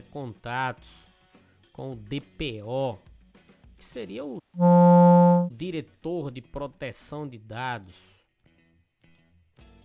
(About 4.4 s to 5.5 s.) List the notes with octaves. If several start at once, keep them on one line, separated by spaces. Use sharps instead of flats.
F3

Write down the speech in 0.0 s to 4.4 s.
contatos com o DPO, que seria o